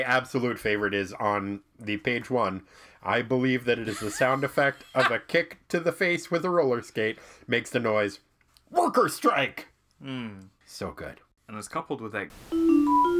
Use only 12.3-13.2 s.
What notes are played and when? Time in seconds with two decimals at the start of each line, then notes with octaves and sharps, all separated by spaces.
12.52 E4
12.69 D4
12.87 B5
13.05 F4